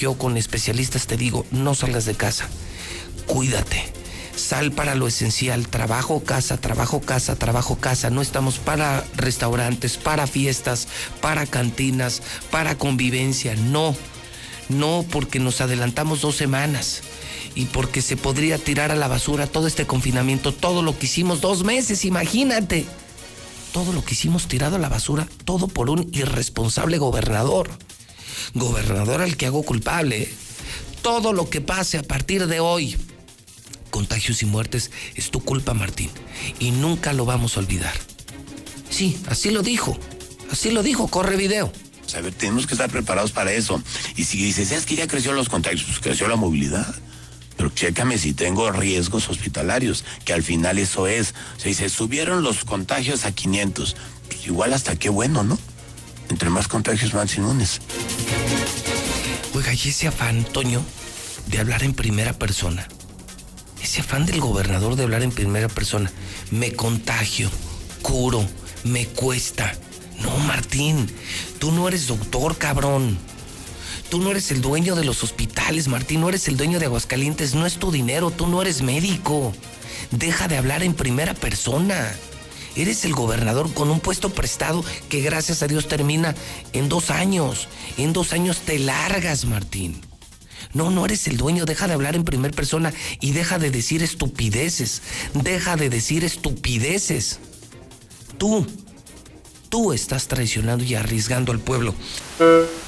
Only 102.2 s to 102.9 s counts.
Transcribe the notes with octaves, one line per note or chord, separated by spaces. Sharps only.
E3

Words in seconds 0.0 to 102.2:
Yo con especialistas te digo, no salgas de casa. Cuídate. Sal para lo esencial. Trabajo, casa, trabajo, casa, trabajo, casa. No estamos para restaurantes, para fiestas, para cantinas, para convivencia. No. No porque nos adelantamos dos semanas y porque se podría tirar a la basura todo este confinamiento, todo lo que hicimos dos meses, imagínate. Todo lo que hicimos tirado a la basura, todo por un irresponsable gobernador. Gobernador al que hago culpable. Todo lo que pase a partir de hoy, contagios y muertes, es tu culpa, Martín. Y nunca lo vamos a olvidar. Sí, así lo dijo. Así lo dijo, corre video. O sea, a ver, tenemos que estar preparados para eso. Y si dices, es que ya creció los contagios, pues creció la movilidad. Pero chécame si tengo riesgos hospitalarios, que al final eso es. O sea, dice, subieron los contagios a 500. Pues igual hasta qué bueno, ¿no? Entre más contagios, más inmunes. Oiga, y ese afán, Toño, de hablar en primera persona. Ese afán del gobernador de hablar en primera persona. Me contagio, curo, me cuesta. No, Martín, tú no eres doctor, cabrón. Tú no eres el dueño de los hospitales, Martín, no eres el dueño de Aguascalientes, no es tu dinero, tú no eres médico. Deja de hablar en primera persona. Eres el gobernador con un puesto prestado que gracias a Dios termina en dos años. En dos años te largas, Martín. No, no eres el dueño, deja de hablar en primera persona y deja de decir estupideces. Deja de decir estupideces. Tú, tú estás traicionando y arriesgando al pueblo